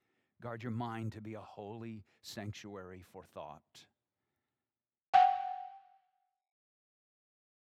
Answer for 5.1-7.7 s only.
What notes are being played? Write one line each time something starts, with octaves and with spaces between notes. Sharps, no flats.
F#5 G5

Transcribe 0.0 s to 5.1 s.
Guard your mind to be a holy sanctuary for thought.